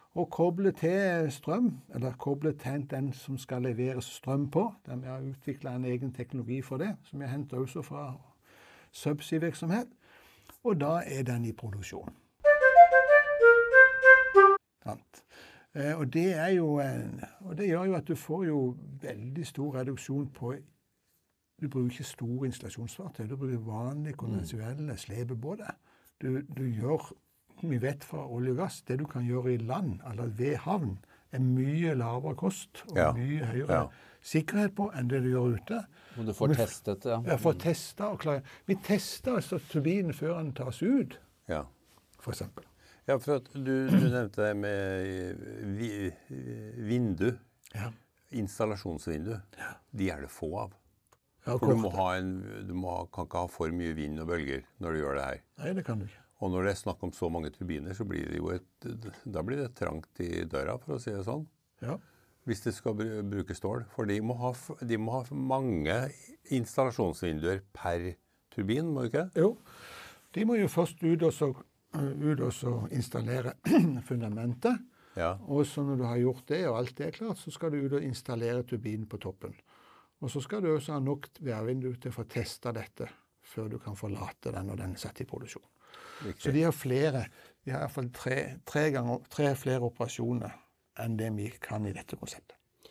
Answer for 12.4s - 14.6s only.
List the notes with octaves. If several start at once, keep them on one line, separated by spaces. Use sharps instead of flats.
D5
C5
F5
C5
D5
A#4
C5
C5
G4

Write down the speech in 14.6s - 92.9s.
Sant? Eh, og, det jo og det gjør jo at du får jo veldig stor reduksjon på Du bruker ikke store installasjonsfartøy. Du bruker vanlige, konvensjonelle slepebåter. Du, du gjør Vi vet fra olje og gass det du kan gjøre i land, eller ved havn, er mye lavere kost og Ja. mye høyere Ja. sikkerhet på enn det du gjør ute. Og du får testet det. Ja, ja, får testa og klare. Vi tester altså turbinen før den tas ut, Ja. f.eks. ja, for at du, du nevnte det med vi, vindu. Ja. Installasjonsvindu. De er det få av. Ja, For du, må ha en, du må kan ikke ha for mye vind og bølger når du gjør det her. Nei, det kan du ikke. Og når det er snakk om så mange turbiner, så blir det jo et, da blir det trangt i døra, for å si det sånn. Ja. Hvis det skal bru- bruke stål. For de må ha, de må ha mange installasjonsvinduer per turbin, må de ikke? Jo. De må jo først ut og, så, ut og så installere fundamentet. Ja. Og så når du har gjort det, og alt det er klart, så skal du ut og installere turbinen på toppen. Og så skal du også ha nok værvindu til å få testa dette før du kan forlate den når den er satt i produksjon. Riktig. Så de har flere, de har iallfall tre, tre, ganger, tre flere operasjoner enn det vi kan i dette konseptet.